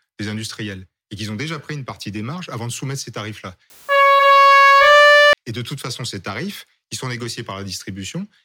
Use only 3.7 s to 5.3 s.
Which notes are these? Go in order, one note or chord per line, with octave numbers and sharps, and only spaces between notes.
C#5
C#5
D5